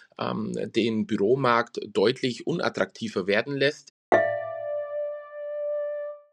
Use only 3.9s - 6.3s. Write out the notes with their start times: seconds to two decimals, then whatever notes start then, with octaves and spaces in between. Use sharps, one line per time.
4.12 D5 E5 F5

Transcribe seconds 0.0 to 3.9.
ähm, den Büromarkt deutlich unattraktiver werden lässt.